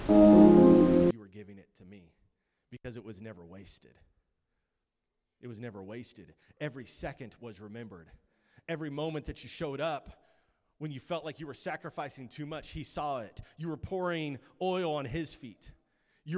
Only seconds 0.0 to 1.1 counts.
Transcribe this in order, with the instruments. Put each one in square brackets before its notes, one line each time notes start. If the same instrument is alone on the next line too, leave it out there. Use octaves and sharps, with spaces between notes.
[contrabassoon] G#2 [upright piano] D#4
[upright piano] F3
C4
F3